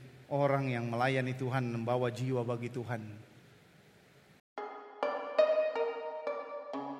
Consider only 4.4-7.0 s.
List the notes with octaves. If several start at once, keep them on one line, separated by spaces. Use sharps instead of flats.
G#4
D5
D#5
A#4
D5
C#3